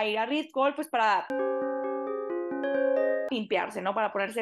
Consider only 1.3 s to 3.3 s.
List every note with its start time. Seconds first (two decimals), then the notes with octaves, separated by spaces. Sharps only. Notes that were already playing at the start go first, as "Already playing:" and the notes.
Already playing: C#4 C5
1.39 G4
1.62 C#4
1.84 G4
2.07 G#4
2.30 F4
2.51 C#4
2.64 C#5
2.74 C#4 C5
2.96 G#4 D#5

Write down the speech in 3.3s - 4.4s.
pimpearse, ¿no? Para ponerse